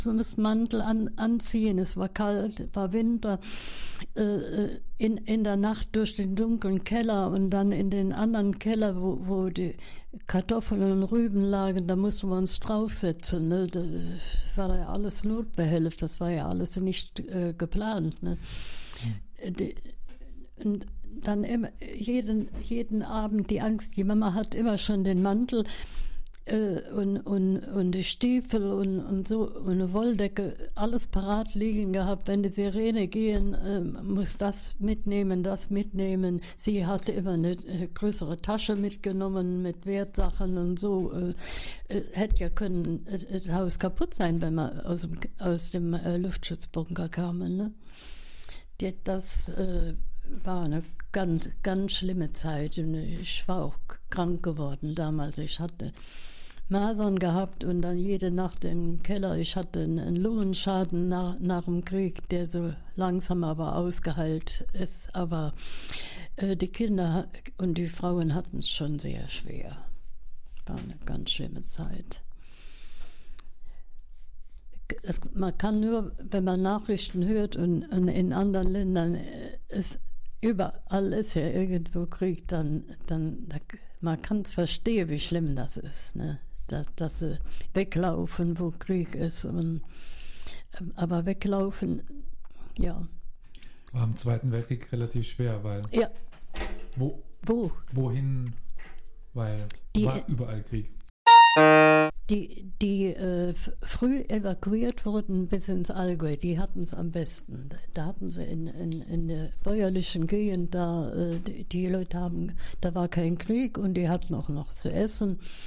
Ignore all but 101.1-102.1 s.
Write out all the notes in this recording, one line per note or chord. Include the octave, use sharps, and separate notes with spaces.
A#5
D#3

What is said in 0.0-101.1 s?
musst Mantel an, anziehen. Es war kalt, war Winter. Äh, äh, in, in der Nacht durch den dunklen Keller und dann in den anderen Keller, wo, wo die Kartoffeln und Rüben lagen, da mussten wir uns draufsetzen. Ne? Das war ja alles Notbehelf, das war ja alles nicht äh, geplant. Ne? Die, und dann immer, jeden, jeden Abend die Angst, die Mama hat immer schon den Mantel äh, und, und, und die Stiefel und, und so und eine Wolldecke, alles parat liegen gehabt. Wenn die Sirene gehen, äh, muss das mitnehmen, das mitnehmen. Sie hatte immer eine äh, größere Tasche mitgenommen mit Wertsachen und so. Äh, äh, hätte ja können äh, das Haus kaputt sein, wenn wir aus dem, aus dem äh, Luftschutzbunker kamen. Ne? Das äh, war eine ganz, ganz schlimme Zeit. Und ich war auch krank geworden damals. Ich hatte Masern gehabt und dann jede Nacht im Keller. Ich hatte einen Lungenschaden nach, nach dem Krieg, der so langsam aber ausgeheilt ist. Aber äh, die Kinder und die Frauen hatten es schon sehr schwer. War eine ganz schlimme Zeit. Es, man kann nur, wenn man Nachrichten hört und, und in anderen Ländern ist äh, überall ist ja irgendwo Krieg, dann, dann man kann es verstehen, wie schlimm das ist. Ne? dass, dass sie weglaufen, wo Krieg ist. Und, ähm, aber weglaufen, ja. War im Zweiten Weltkrieg relativ schwer, weil. Ja. Wo? Wo? Wohin? Weil Die, war überall Krieg